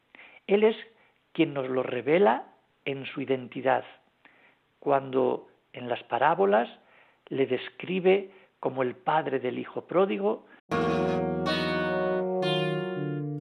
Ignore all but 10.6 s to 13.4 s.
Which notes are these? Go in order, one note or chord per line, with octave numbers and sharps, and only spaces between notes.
E2 G#2 F#3 A#3
B3 D#4 F#4
D#3 F4
D3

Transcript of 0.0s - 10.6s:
Él es quien nos lo revela en su identidad, cuando en las parábolas le describe como el padre del hijo pródigo